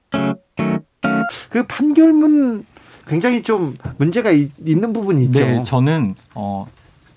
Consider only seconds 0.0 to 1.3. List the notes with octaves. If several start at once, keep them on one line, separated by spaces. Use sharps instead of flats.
C#3 F#3 A3 C#4
D#3 F#3 A3 C#4
D#3 F#3 A3 C#4 F5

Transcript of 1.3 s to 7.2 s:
그 판결문 굉장히 좀 문제가 있, 는 부분이 있죠. 네, 저는 어,